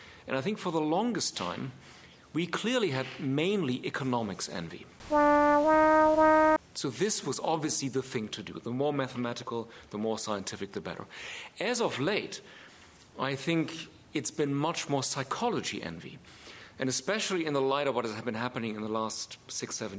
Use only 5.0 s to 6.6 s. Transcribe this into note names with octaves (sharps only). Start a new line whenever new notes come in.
D4
D#4
D#4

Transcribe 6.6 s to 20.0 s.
So this was obviously the thing to do. The more mathematical, the more scientific, the better. As of late, I think it's been much more psychology envy. And especially in the light of what has been happening in the last six, seven